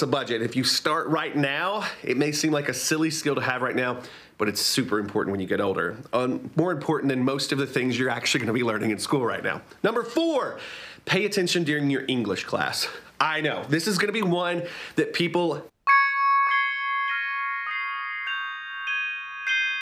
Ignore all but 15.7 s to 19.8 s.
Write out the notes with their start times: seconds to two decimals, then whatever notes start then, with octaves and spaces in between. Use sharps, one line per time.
15.87 C#6 G#6 C#7
16.47 C#6 G#6 C7 G7
17.08 F6 A#6 D#7 G7
17.67 D#6 G6 C7
18.27 G6 C7 F7
18.87 G#6 D#7 G7
19.47 G6 C7 D#7 G7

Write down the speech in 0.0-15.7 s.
a budget. If you start right now, it may seem like a silly skill to have right now, but it's super important when you get older. Um, more important than most of the things you're actually to be learning in school right now. Number four, pay attention during your English class. I know this is going to be one that people